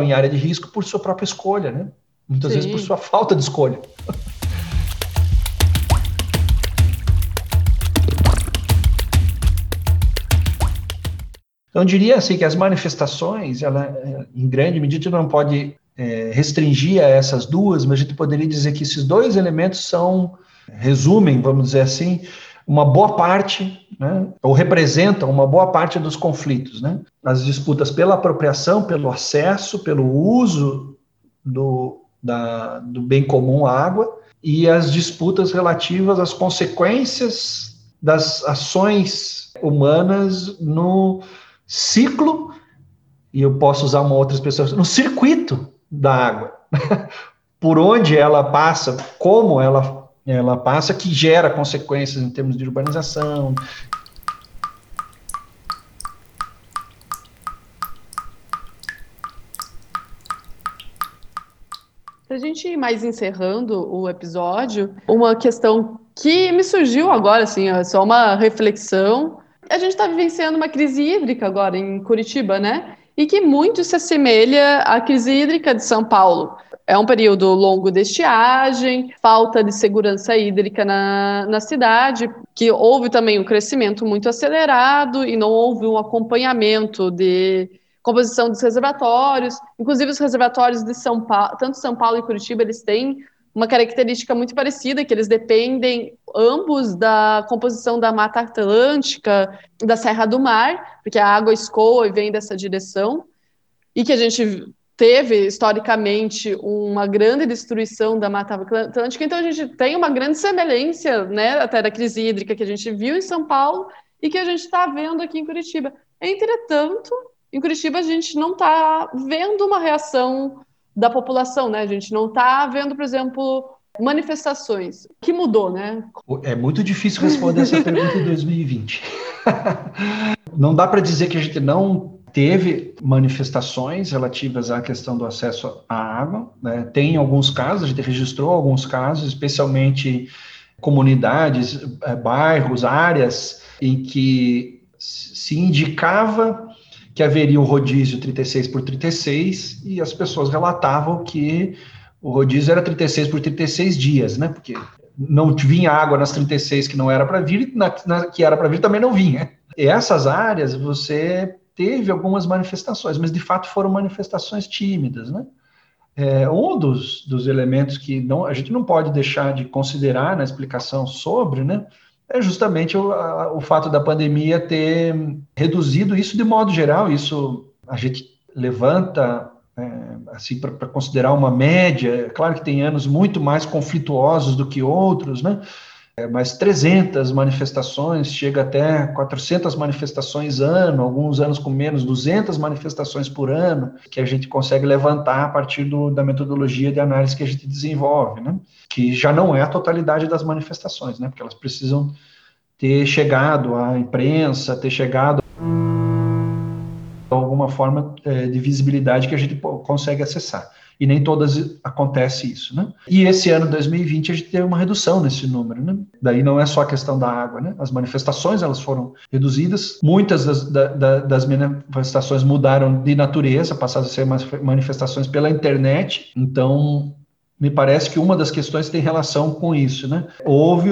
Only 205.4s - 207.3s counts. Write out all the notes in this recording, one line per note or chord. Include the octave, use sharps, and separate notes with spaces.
A#2 E3